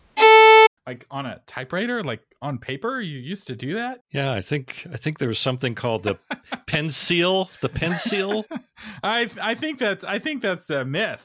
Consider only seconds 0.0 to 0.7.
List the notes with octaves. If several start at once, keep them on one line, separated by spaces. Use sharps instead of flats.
A4